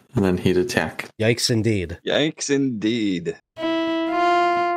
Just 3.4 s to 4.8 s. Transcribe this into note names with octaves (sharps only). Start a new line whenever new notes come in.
E4
F4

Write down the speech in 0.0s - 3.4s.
And then he'd attack. yikes, indeed. Yikes, indeed.